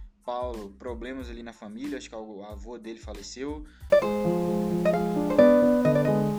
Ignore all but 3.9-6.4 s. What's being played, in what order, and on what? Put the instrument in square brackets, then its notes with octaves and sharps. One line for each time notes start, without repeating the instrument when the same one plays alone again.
[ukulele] D5
[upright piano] G#3 [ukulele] C5
[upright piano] F3
G#3
F3
[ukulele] D#5
[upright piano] G#3 [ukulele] F5
[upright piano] D4
[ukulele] C5
[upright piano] B3 [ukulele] D5
[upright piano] B3
[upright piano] D3 [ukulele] D#5
[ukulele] D5
[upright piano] G#3 [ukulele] D#5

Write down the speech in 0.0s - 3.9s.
Paulo, problemas ali na família, acho que o avô dele faleceu.